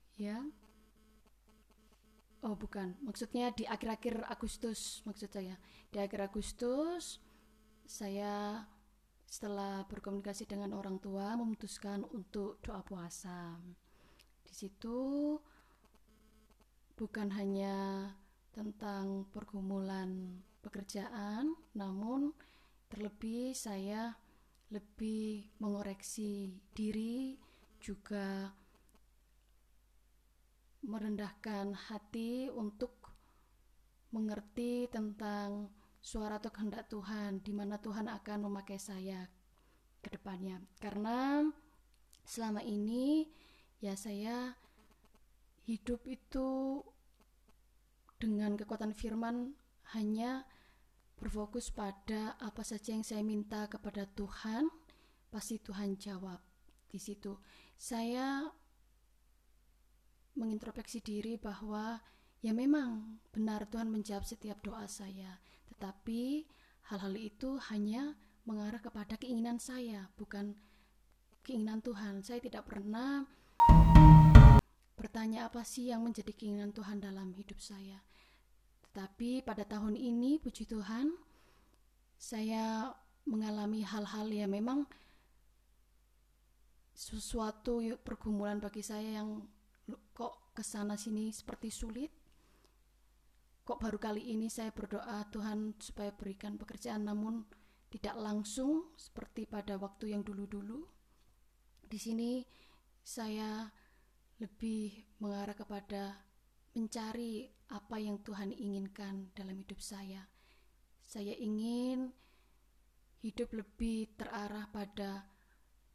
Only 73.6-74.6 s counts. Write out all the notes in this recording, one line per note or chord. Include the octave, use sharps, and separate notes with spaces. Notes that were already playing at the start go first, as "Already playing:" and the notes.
Already playing: A#5
E3
D#3
C#3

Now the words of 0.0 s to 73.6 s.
ya. Oh, bukan. Maksudnya di akhir-akhir Agustus maksud saya. Di akhir Agustus saya setelah berkomunikasi dengan orang tua memutuskan untuk doa puasa. Di situ bukan hanya tentang pergumulan pekerjaan, namun terlebih saya lebih mengoreksi diri juga merendahkan hati untuk mengerti tentang suara atau kehendak Tuhan di mana Tuhan akan memakai saya ke depannya. Karena selama ini ya saya hidup itu dengan kekuatan firman hanya berfokus pada apa saja yang saya minta kepada Tuhan, pasti Tuhan jawab di situ. Saya mengintrospeksi diri bahwa ya memang benar Tuhan menjawab setiap doa saya, tetapi hal-hal itu hanya mengarah kepada keinginan saya, bukan keinginan Tuhan. Saya tidak pernah